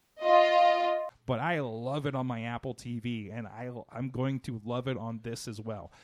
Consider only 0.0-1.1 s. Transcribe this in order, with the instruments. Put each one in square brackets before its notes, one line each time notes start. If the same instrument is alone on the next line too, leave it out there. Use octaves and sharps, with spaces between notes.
[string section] F4 D#5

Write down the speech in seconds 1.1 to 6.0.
But I love it on my Apple TV, and I I'm going to love it on this as well.